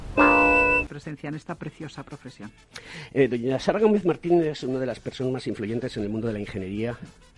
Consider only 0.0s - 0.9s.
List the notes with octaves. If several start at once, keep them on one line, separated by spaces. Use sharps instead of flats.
G#3 A#3 D4 F4 B4 C#5 E7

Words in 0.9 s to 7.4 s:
presencia en esta preciosa profesión. Eh, doña Sara Gómez Martín es una de las personas más influyentes en el mundo de la ingeniería